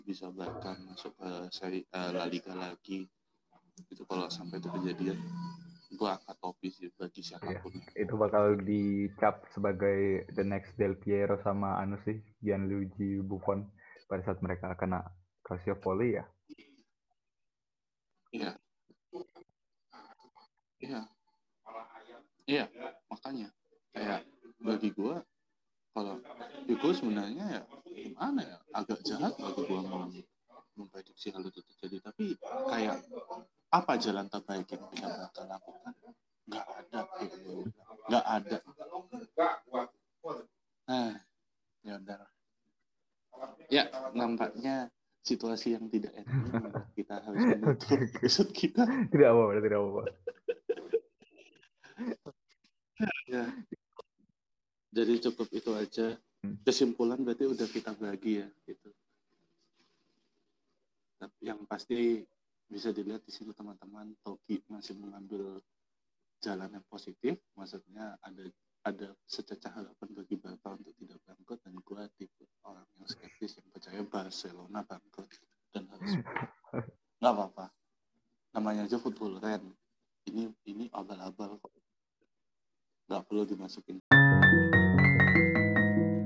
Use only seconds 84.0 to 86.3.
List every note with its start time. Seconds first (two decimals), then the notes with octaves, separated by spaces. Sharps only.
84.11 C#3 A6
84.32 F#2
84.42 A6
84.52 E3
84.73 F#2 A#6
84.93 C#3 B6
85.04 C7
85.15 F#2 A#6
85.27 B6
85.35 E3 C7
85.55 G#2 B6
85.76 G#2 A#6
85.97 E3